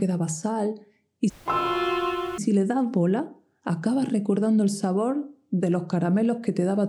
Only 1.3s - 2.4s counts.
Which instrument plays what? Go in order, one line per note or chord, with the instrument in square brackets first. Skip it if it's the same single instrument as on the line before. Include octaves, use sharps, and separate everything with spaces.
[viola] F4 F#4 [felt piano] C6 E6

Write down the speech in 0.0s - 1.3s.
quedaba sal Y